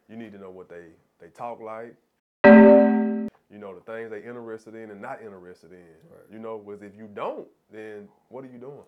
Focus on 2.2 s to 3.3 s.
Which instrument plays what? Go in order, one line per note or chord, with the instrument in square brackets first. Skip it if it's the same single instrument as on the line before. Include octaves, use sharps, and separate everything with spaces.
[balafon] A3 C4 G4 D5